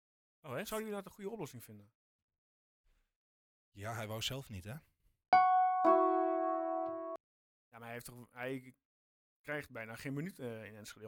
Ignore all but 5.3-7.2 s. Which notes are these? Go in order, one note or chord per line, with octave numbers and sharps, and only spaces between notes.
F#5 C#6
E4 F#4 C#6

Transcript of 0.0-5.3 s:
Oh, echt? Zou jullie dat een goede oplossing vinden? Ja, hij wou zelf niet, hè?